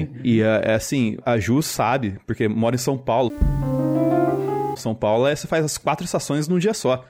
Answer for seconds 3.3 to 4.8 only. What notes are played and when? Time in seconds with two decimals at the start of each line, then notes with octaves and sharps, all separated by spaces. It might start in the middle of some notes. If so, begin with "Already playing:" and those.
Already playing: D4
3.41 C#3
3.62 C4
3.79 D#4
3.95 E4
4.11 F4
4.27 G4
4.48 G#4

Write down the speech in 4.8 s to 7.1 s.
São Paulo é, você faz as quatro estações num dia só.